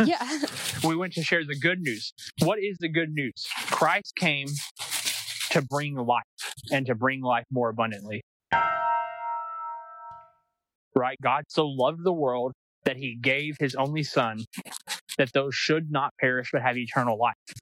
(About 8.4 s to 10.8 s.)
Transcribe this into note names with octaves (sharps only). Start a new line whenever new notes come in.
E5 F5 G5 A#5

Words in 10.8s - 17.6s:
Right? God so loved the world that he gave his only son that those should not perish but have eternal life.